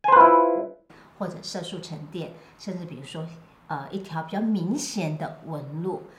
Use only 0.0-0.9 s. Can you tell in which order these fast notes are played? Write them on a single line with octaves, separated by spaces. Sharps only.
G#5 C5 B4 F4 E4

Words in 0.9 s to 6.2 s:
或者色素沉淀，甚至比如说，呃，一条比较明显的纹路。